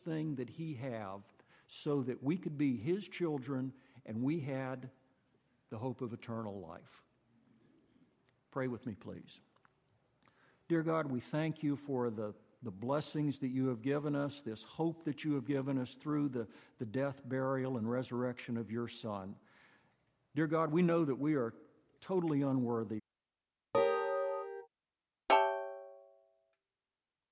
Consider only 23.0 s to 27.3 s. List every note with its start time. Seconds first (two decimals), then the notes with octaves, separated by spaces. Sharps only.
23.75 G4 A#4 C#5 A5 D#6
25.30 G4 C#5 E5 G5 A5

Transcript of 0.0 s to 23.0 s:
thing that He have so that we could be His children and we had the hope of eternal life. Pray with me, please. Dear God, we thank you for the, the blessings that you have given us, this hope that you have given us through the, the death, burial, and resurrection of your Son. Dear God, we know that we are totally unworthy